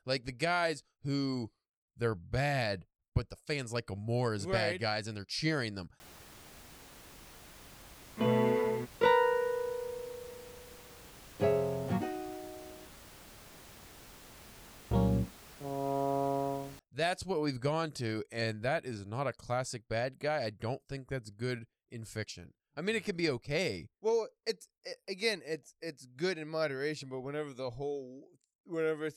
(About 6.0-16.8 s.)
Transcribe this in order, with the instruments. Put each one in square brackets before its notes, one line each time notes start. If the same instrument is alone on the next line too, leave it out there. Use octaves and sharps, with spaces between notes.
[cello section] B2 [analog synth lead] A3 [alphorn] A4 [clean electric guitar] B4
[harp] A#4 B4 A#5
[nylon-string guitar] F2 C3 G#4 C#5 E5
D#2 A#2 F3 F#3
D#4 F#4 D#5
[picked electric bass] C2 F#3 [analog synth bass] A#2 [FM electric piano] G3 A#3 C#4
[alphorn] C#3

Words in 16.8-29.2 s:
That's what we've gone to, and that is not a classic bad guy. I don't think that's good in fiction. I mean, it can be okay. Well, it's it, again, it's it's good in moderation, but whenever the whole, whenever it